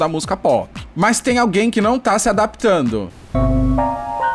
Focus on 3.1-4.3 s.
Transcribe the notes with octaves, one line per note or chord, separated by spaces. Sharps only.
G1 B2 C4 E5 C#6
D5 F5 G#5 A#5
C5 A#5 F#6 G6